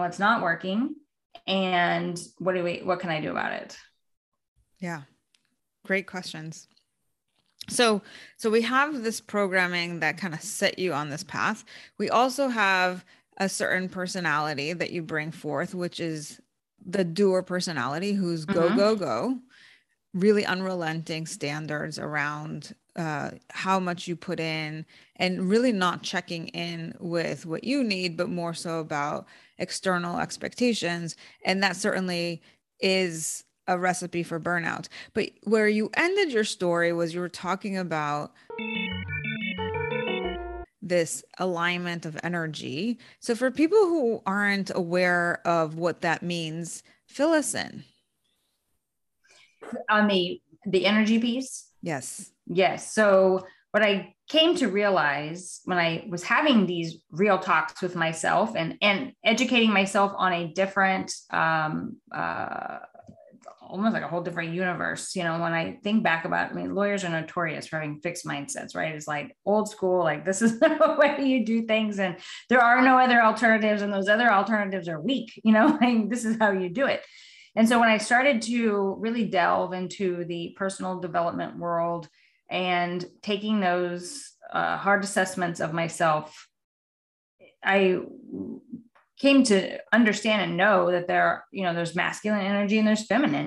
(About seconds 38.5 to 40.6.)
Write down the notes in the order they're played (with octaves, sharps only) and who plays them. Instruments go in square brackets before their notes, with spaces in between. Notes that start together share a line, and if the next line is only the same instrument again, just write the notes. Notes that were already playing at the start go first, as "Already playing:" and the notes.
Already playing: [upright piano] A4 A#4
[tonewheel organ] A3
F#3
F#2
D3
A3
F#3
[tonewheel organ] F#2 [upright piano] A4
[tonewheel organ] D3 [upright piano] A#4
[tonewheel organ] A3 [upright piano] B4
[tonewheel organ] F#3 [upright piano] F#4
[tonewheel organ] A#1 [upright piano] F4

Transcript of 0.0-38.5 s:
What's not working? And what do we, what can I do about it? Yeah. Great questions. So, so we have this programming that kind of set you on this path. We also have a certain personality that you bring forth, which is the doer personality who's go, mm-hmm. go, go, really unrelenting standards around uh, how much you put in and really not checking in with what you need, but more so about external expectations. And that certainly is a recipe for burnout. But where you ended your story was you were talking about